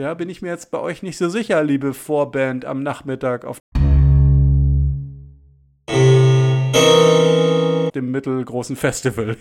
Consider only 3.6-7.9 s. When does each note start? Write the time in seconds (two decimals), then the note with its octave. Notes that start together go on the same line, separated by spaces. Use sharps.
3.75 C#2
5.88 A2 C3
6.74 E3 C4 C#4 D#4 A#4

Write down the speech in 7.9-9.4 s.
dem mittelgroßen Festival.